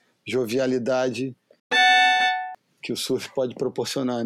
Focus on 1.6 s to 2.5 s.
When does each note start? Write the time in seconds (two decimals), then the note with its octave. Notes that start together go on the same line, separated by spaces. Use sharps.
1.72 F#5 A5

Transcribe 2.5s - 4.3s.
que o surf pode proporcionar,